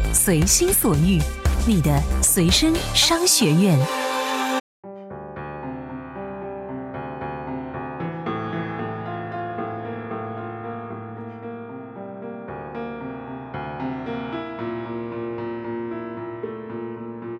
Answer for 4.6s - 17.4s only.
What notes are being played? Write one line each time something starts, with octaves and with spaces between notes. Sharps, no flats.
G3
D2
D2
C3
C3
G3
G3
C3
D2
D2
C3
D2
E3
A2
E3
A2
F4
F4
A2
A#3
A2
F4
A#3
A2
A#3
A#3
C3
G3
A#3
D2
A#3
C3
C3
D2
C3
A#3
E4
A#2
A#2
A#2
A#2
A#2
E4
A#2
A3
A#2
A#2
A#2